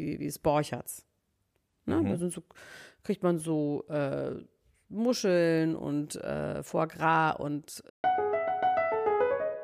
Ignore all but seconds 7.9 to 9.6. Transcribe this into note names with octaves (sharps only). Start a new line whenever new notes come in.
F#5
G#4
E5
F#5
F#5
E5
A4
G#4
B4
C#5
D#5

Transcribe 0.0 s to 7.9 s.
wie, wie das Borchertz. Ne? Da sind so, kriegt man so äh, Muscheln und äh, Foie Gras und